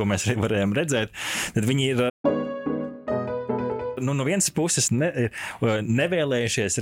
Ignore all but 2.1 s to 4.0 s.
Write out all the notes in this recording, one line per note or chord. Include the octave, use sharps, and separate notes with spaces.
D#3 G#3 B3 C#5
D#3 G#3 B3
B2 G#3 B3 D#5
B4
B2 G#3 B3 A4
B4
A4
B4